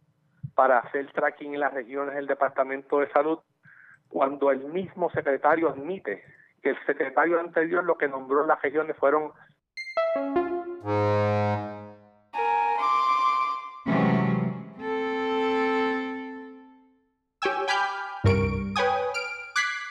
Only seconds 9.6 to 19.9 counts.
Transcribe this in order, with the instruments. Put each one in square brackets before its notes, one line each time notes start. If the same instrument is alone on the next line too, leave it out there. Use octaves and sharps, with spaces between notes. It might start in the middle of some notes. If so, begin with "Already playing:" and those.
[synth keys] C7
E5
C#4
F4
[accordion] G#2
[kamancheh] A#4 G#5
C6 D6
[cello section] C3 E3 F#3 G#3 A3 C#4
[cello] C4 A4
[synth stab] G4 C#5 G5 G#5 E6
G5 G#5 B5 D6 F6 G6
C2 G2 A#4 C#6 D7
B4 C#5 G5 G#5 D#6
F6 D7
D6 F#6 G#6 B6 C7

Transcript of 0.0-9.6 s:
para hacer tracking en las regiones del Departamento de Salud cuando el mismo secretario admite que el secretario anterior lo que nombró en las regiones fueron